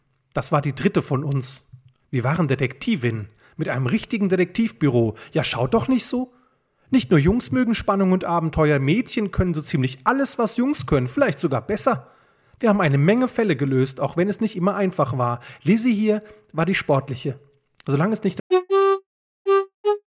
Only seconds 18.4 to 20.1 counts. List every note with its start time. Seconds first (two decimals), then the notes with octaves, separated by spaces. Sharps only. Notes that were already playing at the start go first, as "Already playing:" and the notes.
18.50 F#4
18.70 G4
19.46 G4
19.84 G#4